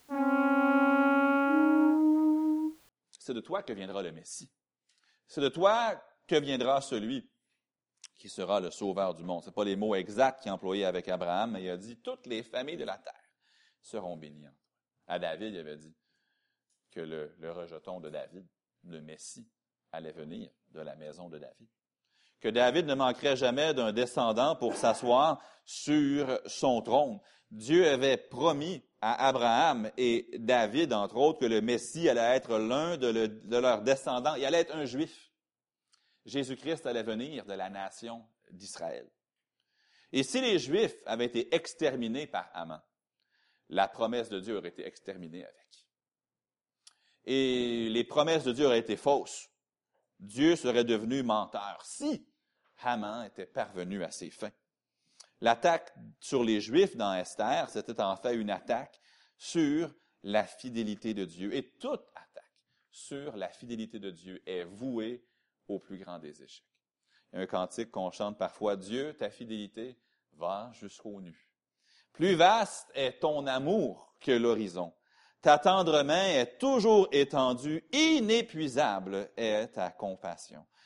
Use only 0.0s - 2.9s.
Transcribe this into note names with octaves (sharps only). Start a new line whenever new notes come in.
C4 C#4
D#4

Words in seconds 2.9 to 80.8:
c'est de toi que viendra le Messie. C'est de toi que viendra celui qui sera le sauveur du monde. Ce pas les mots exacts qu'il a avec Abraham, mais il a dit toutes les familles de la terre seront bénies. À David, il avait dit que le, le rejeton de David, le Messie, allait venir de la maison de David. Que David ne manquerait jamais d'un descendant pour s'asseoir sur son trône. Dieu avait promis à Abraham et David, entre autres, que le Messie allait être l'un de, de leurs descendants. Il allait être un juif. Jésus-Christ allait venir de la nation d'Israël. Et si les Juifs avaient été exterminés par Haman, la promesse de Dieu aurait été exterminée avec. Et les promesses de Dieu auraient été fausses. Dieu serait devenu menteur si Haman était parvenu à ses fins. L'attaque sur les Juifs dans Esther, c'était en fait une attaque sur la fidélité de Dieu. Et toute attaque sur la fidélité de Dieu est vouée au plus grand des échecs. Il y a un cantique qu'on chante parfois, Dieu, ta fidélité va jusqu'au nu. Plus vaste est ton amour que l'horizon. Ta tendre main est toujours étendue, inépuisable est ta compassion.